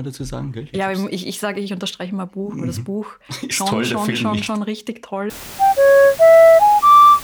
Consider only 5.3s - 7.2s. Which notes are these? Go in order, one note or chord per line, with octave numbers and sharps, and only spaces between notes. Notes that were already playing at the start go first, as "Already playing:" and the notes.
G5
C#5
E5
G#5
D6